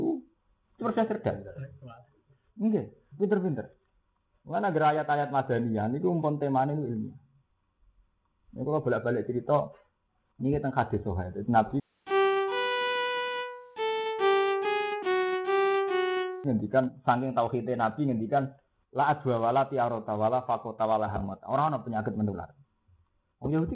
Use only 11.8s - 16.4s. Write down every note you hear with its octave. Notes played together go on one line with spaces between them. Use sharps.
G4
B4
A4
G4
G#4
F#4
G4
F#4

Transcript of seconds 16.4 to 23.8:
ngendikan, saking tauhidnya Nabi ngendikan, la adwa wala tiarota wala fakota wala hamat. Orang ada penyakit menular. Orang Yahudi